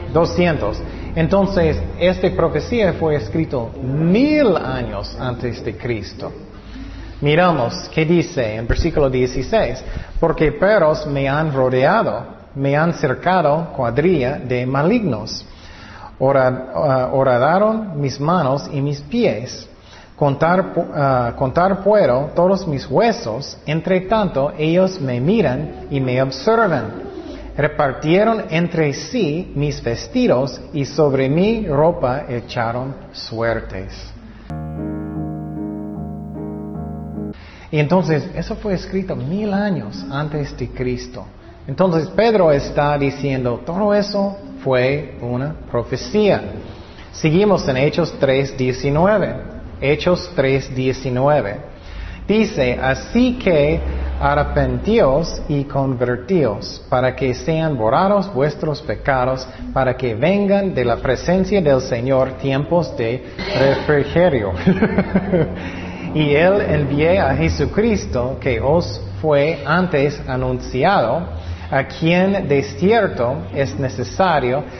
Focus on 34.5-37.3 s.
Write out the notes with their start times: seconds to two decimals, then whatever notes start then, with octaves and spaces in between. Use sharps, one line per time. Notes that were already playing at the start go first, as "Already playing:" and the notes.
Already playing: D#2
34.76 D#3 G#3 D#4
35.16 D#2
35.56 D#3 G#3 D#4
35.95 D#2
36.35 D#3 G#3 D#4
36.74 D#2
37.14 D#3 G#3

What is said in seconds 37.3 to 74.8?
Y entonces, eso fue escrito mil años antes de Cristo. Entonces, Pedro está diciendo, todo eso fue una profecía. Seguimos en Hechos 3.19. Hechos 3.19. Dice, así que arrepentíos y convertíos, para que sean borrados vuestros pecados, para que vengan de la presencia del Señor tiempos de refrigerio. y Él envié a Jesucristo, que os fue antes anunciado, a quien de cierto es necesario